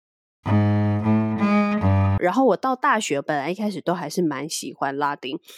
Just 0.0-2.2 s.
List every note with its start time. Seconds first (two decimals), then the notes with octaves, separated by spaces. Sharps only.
0.44 G#2
1.03 A2
1.39 G#3
1.80 G2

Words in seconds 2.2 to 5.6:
然后我到大学，本来一开始都还是蛮喜欢拉丁，